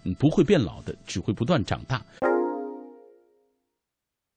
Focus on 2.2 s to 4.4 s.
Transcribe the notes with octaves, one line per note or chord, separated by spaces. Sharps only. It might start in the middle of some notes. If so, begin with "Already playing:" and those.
C4 D4 F4 G#4 A#4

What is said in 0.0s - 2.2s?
不会变老的，只会不断长大，